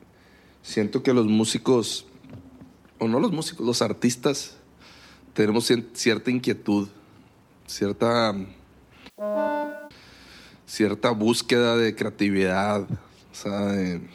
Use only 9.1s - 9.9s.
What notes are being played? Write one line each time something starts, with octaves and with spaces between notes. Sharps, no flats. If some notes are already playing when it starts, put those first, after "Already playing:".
G#3
D4